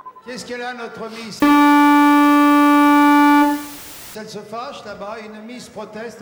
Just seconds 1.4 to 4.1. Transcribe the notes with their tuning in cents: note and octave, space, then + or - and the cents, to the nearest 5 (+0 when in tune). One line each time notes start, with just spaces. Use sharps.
D4 -15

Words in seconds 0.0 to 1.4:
Qu'est-ce qu'elle a, notre Miss?